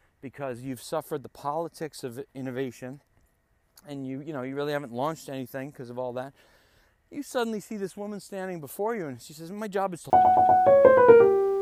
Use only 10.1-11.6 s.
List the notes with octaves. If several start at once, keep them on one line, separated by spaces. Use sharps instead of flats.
F#5
F#5
F#5
F#5
C#5
C5
B4
A#4
G4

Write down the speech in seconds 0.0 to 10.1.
because you've suffered the politics of innovation and you, you know, you really haven't launched anything because of all that. You suddenly see this woman standing before you and she says, my job is to